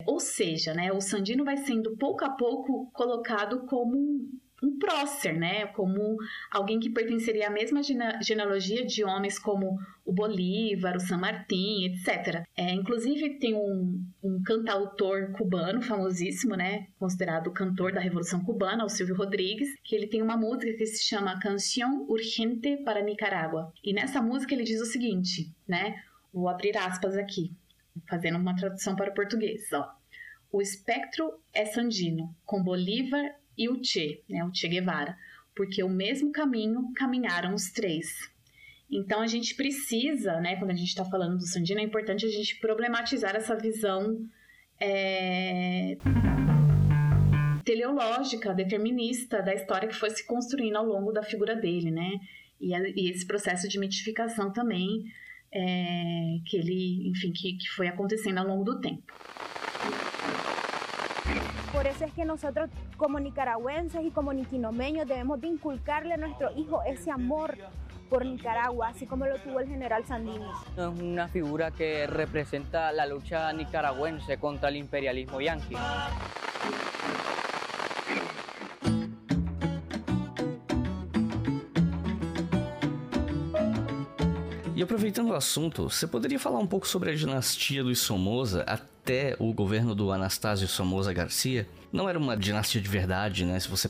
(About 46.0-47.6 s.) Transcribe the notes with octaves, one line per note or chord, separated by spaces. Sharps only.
G1 C4
A#3
G1 G3 C4
C4
D3 F3 A#3
G1
D3
G1
D3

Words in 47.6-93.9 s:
teleológica, determinista da história que foi se construindo ao longo da figura dele, né? E, e esse processo de mitificação também é, que ele, enfim, que, que foi acontecendo ao longo do tempo. Por eso es que nosotros como nicaragüenses y como niquinomeños debemos de inculcarle a nuestro hijo ese amor por Nicaragua, así como lo tuvo el general Sandini. Es una figura que representa la lucha nicaragüense contra el imperialismo yanqui. E aproveitando o assunto, você poderia falar um pouco sobre a dinastia dos Somoza até o governo do Anastácio Somoza Garcia? Não era uma dinastia de verdade, né? Se você